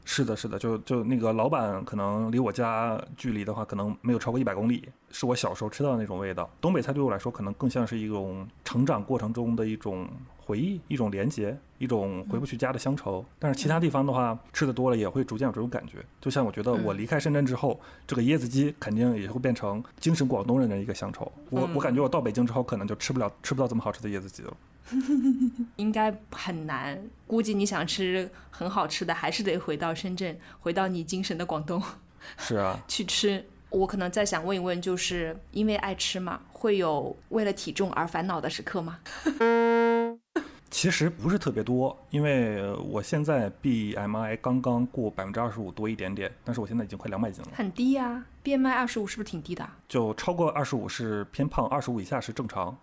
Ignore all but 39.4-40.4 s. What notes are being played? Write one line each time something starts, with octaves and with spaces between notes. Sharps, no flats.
A#3